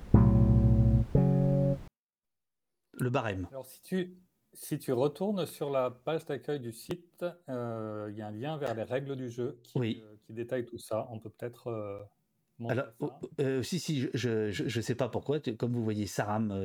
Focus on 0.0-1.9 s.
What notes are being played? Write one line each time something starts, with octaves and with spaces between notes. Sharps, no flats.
B1 A2 C3 F#3
C#3 F#3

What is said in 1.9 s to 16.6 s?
Le barème. Alors, si tu, si tu retournes sur la page d'accueil du site, euh, il y a un lien vers les règles du jeu qui, euh, détaille tout ça. On peut peut-être. Euh, Alors, si, si, je ne sais pas pourquoi, comme vous voyez, Saram